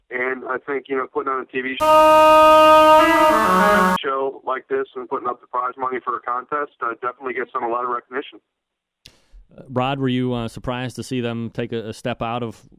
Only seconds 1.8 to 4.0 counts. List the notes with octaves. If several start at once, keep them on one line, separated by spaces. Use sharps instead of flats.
D#4
E4
D#4
A3
F#3
G#3
F#3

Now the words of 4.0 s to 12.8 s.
show like this and putting up the prize money for a contest uh, definitely gets them a lot of recognition. Rod, were you uh, surprised to see them take a, a, step out of